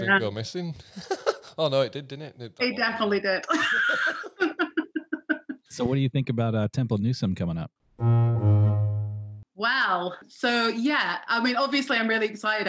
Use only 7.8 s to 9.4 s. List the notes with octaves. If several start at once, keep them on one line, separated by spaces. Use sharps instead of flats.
A#2
G#2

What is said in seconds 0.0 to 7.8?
didn't go missing. oh no, it did, didn't it? it definitely did. So what do you think about uh, Temple Newsam coming up?